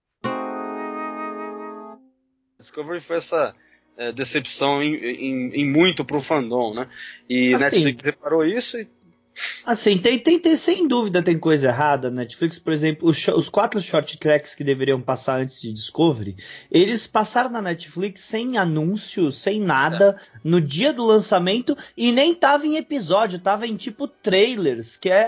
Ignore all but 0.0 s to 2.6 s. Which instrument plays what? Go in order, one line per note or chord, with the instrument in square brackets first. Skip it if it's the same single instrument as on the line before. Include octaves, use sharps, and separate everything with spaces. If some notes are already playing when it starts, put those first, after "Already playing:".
[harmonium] A3 G#4 [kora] C4 F#4 [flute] D#4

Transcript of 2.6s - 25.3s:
Discovery foi essa é, decepção em, em, em muito pro fandom, né? E assim, Netflix reparou isso e Assim, tem, tem, tem, sem dúvida tem coisa errada. Netflix, por exemplo, os, os, quatro short tracks que deveriam passar antes de Discovery, eles passaram na Netflix sem anúncio, sem nada, é. no dia do lançamento, e nem tava em episódio, tava em tipo trailers, que é,